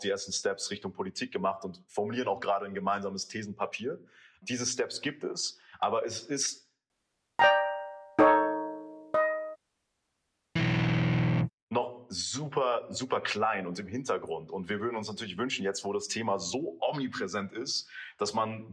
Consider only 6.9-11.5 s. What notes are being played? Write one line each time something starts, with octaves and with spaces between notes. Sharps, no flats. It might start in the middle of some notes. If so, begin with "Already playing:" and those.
D5 G5 A#5
D#4 A4 C#5
D#5
B1 E3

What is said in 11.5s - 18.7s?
noch super, super klein und im Hintergrund. Und wir würden uns natürlich wünschen, jetzt wo das Thema so omnipräsent ist, dass man